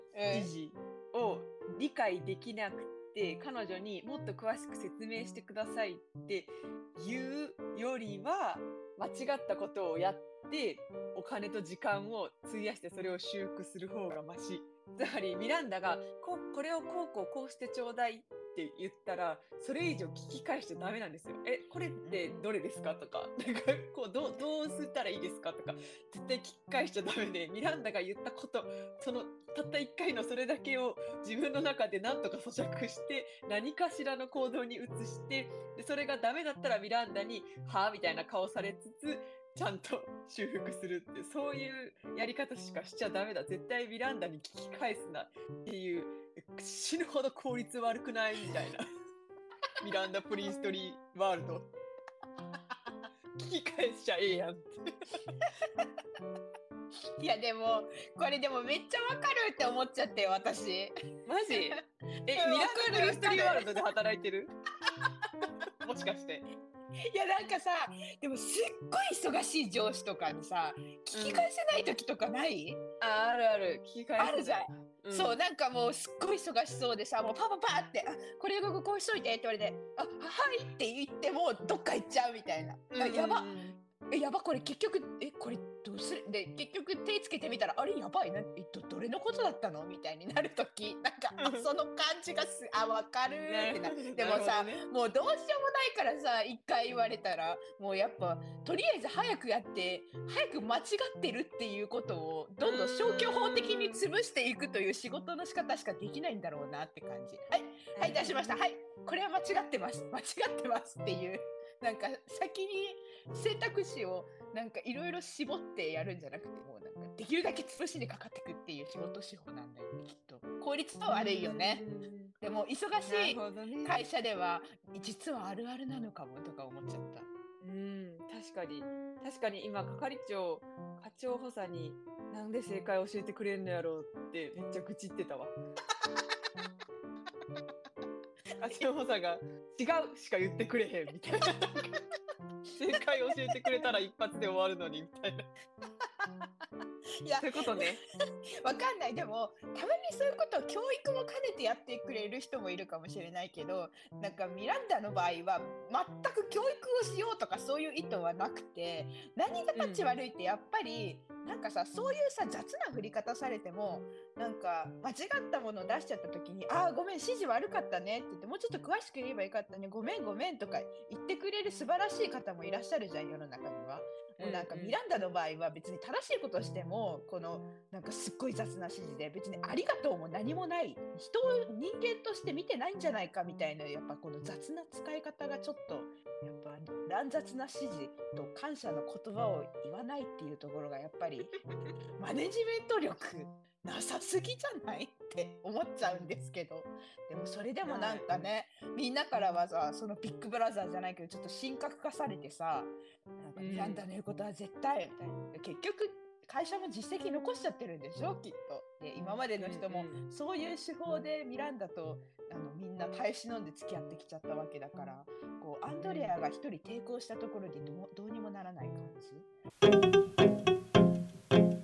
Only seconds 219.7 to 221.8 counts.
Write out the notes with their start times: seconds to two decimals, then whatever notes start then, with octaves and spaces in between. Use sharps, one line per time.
219.82 C3 E3 G#3 G#4
219.93 G4
220.03 F#4
220.13 G4
220.38 C3 E3 G#3 F#4
220.67 F#4
220.95 C3 F3 G#3 F4
221.51 C3 F3 G#3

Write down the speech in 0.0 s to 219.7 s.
記事を理解できなくて彼女にもっと詳しく説明してくださいって言うよりは間違ったことをやってお金と時間を費やしてそれを修復する方がマシ。つまりミランダがここれをこうこうこうしてちょうだいって言ったらそれ以上聞き返しちゃダメなんですよ。えこれってどれですか？とかなんかこうどうどうしたらいいですか？とか絶対聞き返しちゃダメでミランダが言ったことその たった1回のそれだけを自分の中で何とか咀嚼して何かしらの行動に移してでそれがダメだったらミランダに「はあ?」みたいな顔されつつ ちゃんと修復するってそういうやり方しかしちゃダメだ。絶対ミランダに聞き返すな。っていう死ぬほど効率悪くないみたいな。ミランダ・プリンストリーワールド。聞き返しちゃええやんって。いやでもこれでもめっちゃわかるって思っちゃって私。マジ？えミランダ・プリンストリーワールドで働いてる？もしかしていやなんかさでもすっごい忙しい上司とかにさ聞き返せない時とかない、うん、ああるある。聞き返せあるじゃん、うん、そうなんかもうすっごい忙しそうでさもうパパパってあこれここうしといてって言われてあはいって言ってもどっか行っちゃうみたいな、うん、やば。えやばこれ結局えこれどうするで結局手つけてみたらあれやばいなえどどれのことだったの？みたいになる時なんかあその感じがすあ分かるってなでもさ、ね、もうどうしようもないからさ一回言われたらもうやっぱとりあえず早くやって早く間違ってるっていうことをどんどん消去法的に潰していくという仕事の仕方しかできないんだろうなって感じ。はい。はい出しました。はい。これは間違ってます。間違ってますっていうなんか先に選択肢をなんかいろいろ絞ってやるんじゃなくてもうなんかできるだけ潰しにかかっていくっていう仕事手法なんだよねきっと。効率は悪いよね。でも忙しい会社では実はあるあるなのかもとか思っちゃった。うん。確かに。確かに今係長課長補佐になんで正解教えてくれんのやろうってめっちゃ愚痴ってたわ。課長補佐が違うしか言ってくれへんみたいな正解教えてくれたら一発で終わるのにみたいな。いやそういうことね。わかんないでもたまにそういうことを教育も兼ねてやってくれる人もいるかもしれないけどなんかミランダの場合は全く教育をしようとかそういう意図はなくて何が立ち悪いってやっぱり、うんなんかさそういうさ雑な振り方されてもなんか間違ったものを出しちゃった時に「ああごめん指示悪かったね」って言って「もうちょっと詳しく言えばよかったねごめんごめん」とか言ってくれる素晴らしい方もいらっしゃるじゃん世の中には。もうなんかミランダの場合は別に正しいことをしてもこのなんかすっごい雑な指示で別に「ありがとう」も何もない人を人間として見てないんじゃないかみたいなやっぱこの雑な使い方がちょっとやっぱ乱雑な指示と感謝の言葉を言わないっていうところがやっぱりマネジメント力なさすぎじゃないって思っちゃうんですけど。でもそれでもなんかねみんなからはさそのビッグブラザーじゃないけどちょっと神格化されてさなんかミランダの言うことは絶対みたいな。結局会社も実績残しちゃってるんでしょきっと。で今までの人もそういう手法でミランダとあのみんな耐え忍んで付き合ってきちゃったわけだからこうアンドレアが一人抵抗したところでどどうにもならない感じ？